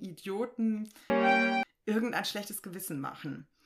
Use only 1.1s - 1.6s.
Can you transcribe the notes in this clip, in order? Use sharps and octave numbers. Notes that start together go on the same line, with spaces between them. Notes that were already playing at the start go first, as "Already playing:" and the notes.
Already playing: G3 A#3 C#4
G5